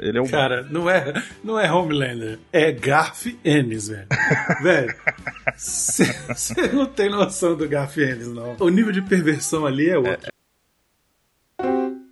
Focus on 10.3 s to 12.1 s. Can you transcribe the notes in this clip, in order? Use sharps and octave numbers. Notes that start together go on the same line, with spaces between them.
C4 F#4 G4